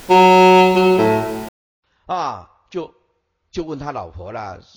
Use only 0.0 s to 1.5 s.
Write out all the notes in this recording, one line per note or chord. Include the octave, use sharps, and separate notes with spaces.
F#3
F#3
A2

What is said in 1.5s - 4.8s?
啊，就就问他老婆了：